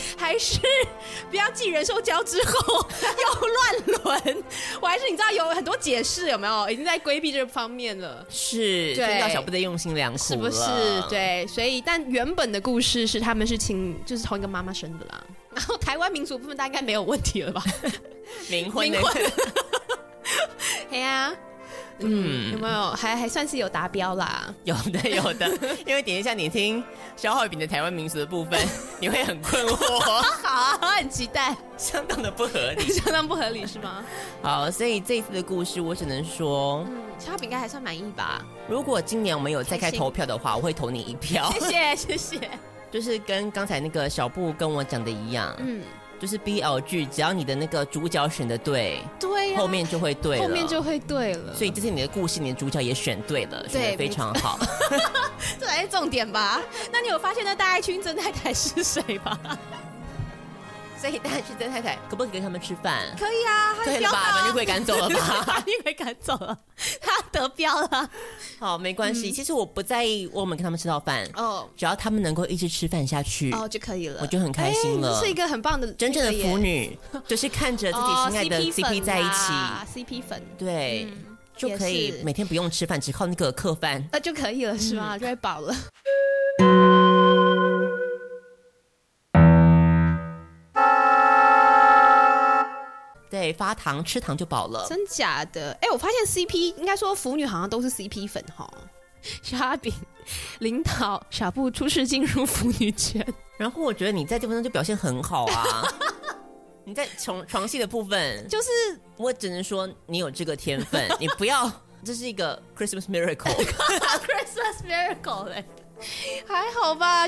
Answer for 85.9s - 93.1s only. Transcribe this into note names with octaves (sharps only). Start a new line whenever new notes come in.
C#5
F#3 B4 C6
E2
C4 C#4 A4 A5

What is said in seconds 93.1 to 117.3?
对，发糖吃糖就饱了。真假的？哎，我发现 CP 应该说腐女好像都是 CP 粉哈。小饼领导小布初次进入腐女圈，然后我觉得你在这部分就表现很好啊！你在床床戏的部分，就是我只能说你有这个天分，你不要，这是一个 Christmas miracle，Christmas miracle 嘞，还好吧？